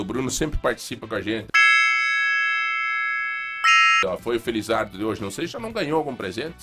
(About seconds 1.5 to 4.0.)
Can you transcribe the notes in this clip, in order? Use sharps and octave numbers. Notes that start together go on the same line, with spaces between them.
E6 G#6 C7 C#7 E7 G7
E6 A#6 C7 D#7 F7